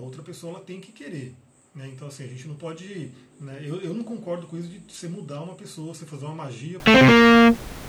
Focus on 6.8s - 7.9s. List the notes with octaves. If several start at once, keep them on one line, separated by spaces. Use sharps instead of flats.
A3
C4
C3
A#3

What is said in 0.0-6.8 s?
Outra pessoa ela tem que querer. Né? Então, assim, a gente não pode. Né? Eu, eu não concordo com isso de você mudar uma pessoa, você fazer uma magia